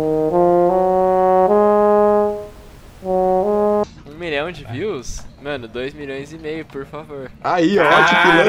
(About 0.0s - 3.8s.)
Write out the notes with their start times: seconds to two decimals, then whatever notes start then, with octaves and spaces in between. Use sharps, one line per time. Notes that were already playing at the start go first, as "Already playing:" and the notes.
Already playing: D#3
0.31 F3
0.69 F#3
1.48 G#3
3.05 F#3
3.43 G#3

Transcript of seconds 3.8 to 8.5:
Um milhão de views? Mano, dois milhões e meio, por favor. Aí, ó, que pilantra.